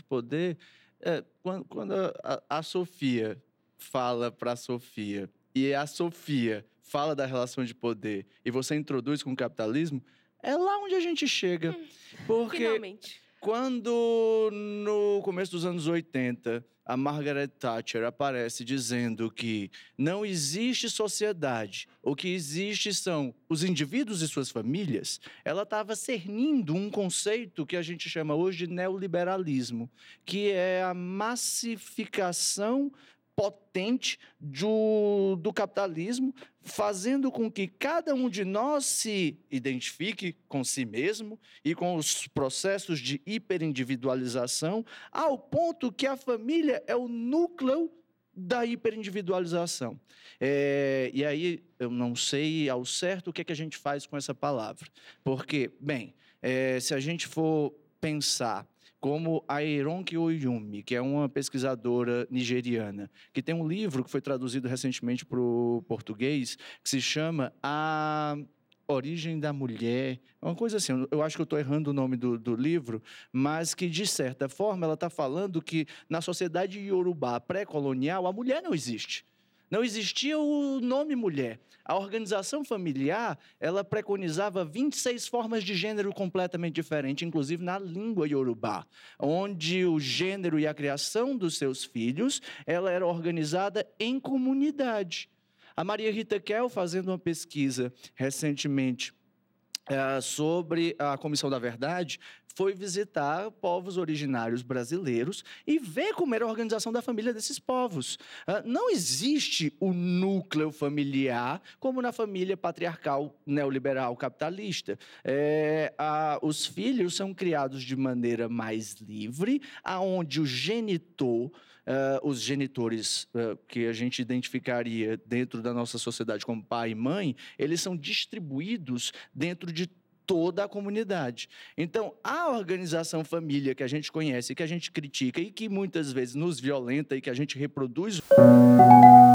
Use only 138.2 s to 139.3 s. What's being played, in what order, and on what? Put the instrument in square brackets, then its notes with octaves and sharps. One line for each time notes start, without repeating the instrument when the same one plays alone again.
[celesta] C#5
[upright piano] B2 [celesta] D5
[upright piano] B2 [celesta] F#5
[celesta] G#5
F#5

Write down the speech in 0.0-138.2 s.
poder, é, quando, quando a, a Sofia fala para a Sofia e a Sofia fala da relação de poder e você introduz com o capitalismo, é lá onde a gente chega. Hum, porque finalmente. Quando no começo dos anos 80 a Margaret Thatcher aparece dizendo que não existe sociedade, o que existe são os indivíduos e suas famílias, ela estava cernindo um conceito que a gente chama hoje de neoliberalismo, que é a massificação potente do, do capitalismo, fazendo com que cada um de nós se identifique com si mesmo e com os processos de hiperindividualização, ao ponto que a família é o núcleo da hiperindividualização. É, e aí eu não sei ao certo o que, é que a gente faz com essa palavra. Porque, bem, é, se a gente for pensar como a Eronke Oyumi, que é uma pesquisadora nigeriana, que tem um livro que foi traduzido recentemente para o português, que se chama A Origem da Mulher, uma coisa assim, eu acho que eu estou errando o nome do, do, livro, mas que, de certa forma, ela está falando que na sociedade iorubá pré-colonial, a mulher não existe. Não existia o nome mulher. A organização familiar, ela preconizava 26 formas de gênero completamente diferentes, inclusive na língua iorubá, onde o gênero e a criação dos seus filhos, ela era organizada em comunidade. A Maria Rita Kell, fazendo uma pesquisa recentemente é, sobre a Comissão da Verdade, foi visitar povos originários brasileiros e ver como era a organização da família desses povos. Uh, não existe o núcleo familiar como na família patriarcal neoliberal capitalista. É, a, os filhos são criados de maneira mais livre, aonde o genitor, uh, os genitores uh, que a gente identificaria dentro da nossa sociedade como pai e mãe, eles são distribuídos dentro de toda a comunidade. Então, a organização família que a gente conhece, que a gente critica e que muitas vezes nos violenta e que a gente reproduz